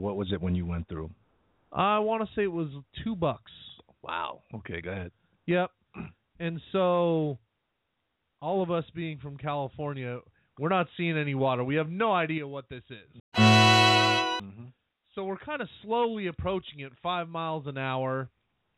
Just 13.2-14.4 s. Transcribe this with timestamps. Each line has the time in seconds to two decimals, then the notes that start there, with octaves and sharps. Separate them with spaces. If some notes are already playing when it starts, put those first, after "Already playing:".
13.37 A2 F#4 B4 E5 B5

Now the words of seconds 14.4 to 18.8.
Mm-hmm. So we're kind of slowly approaching it, five miles an hour.